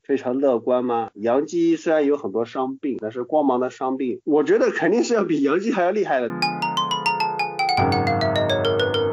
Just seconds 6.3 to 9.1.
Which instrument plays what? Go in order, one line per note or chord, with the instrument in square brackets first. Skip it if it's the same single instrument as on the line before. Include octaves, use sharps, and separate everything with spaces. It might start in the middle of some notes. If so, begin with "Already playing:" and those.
Already playing: [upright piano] D3 F3 G#3 B3
[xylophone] G#5
A#5
C6
B5
A#5
A5
G#5
G5
F#5
[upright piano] G#1 F#2 C#3 [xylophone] G5
[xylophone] F#5
F5
E5
D#5
C#5
A#4
B4
A#4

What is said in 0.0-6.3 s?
非常乐观吗？杨基虽然有很多伤病，但是光芒的伤病，我觉得肯定是要比杨基还要厉害的。